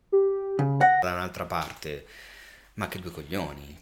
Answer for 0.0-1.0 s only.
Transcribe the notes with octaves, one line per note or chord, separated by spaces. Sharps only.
G4
C#3
F#5 A#6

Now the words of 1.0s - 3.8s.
da un'altra parte. Ma che due coglioni,